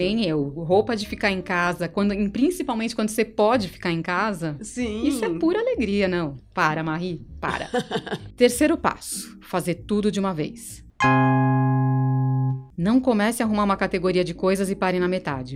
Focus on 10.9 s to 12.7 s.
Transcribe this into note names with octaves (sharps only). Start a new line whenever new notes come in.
C3 G#5 C6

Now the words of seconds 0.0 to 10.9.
Nem eu. Roupa de ficar em casa, quando, principalmente quando você pode ficar em casa, Sim. isso é pura alegria, não. Para, Marie, para. Terceiro passo: fazer tudo de uma vez.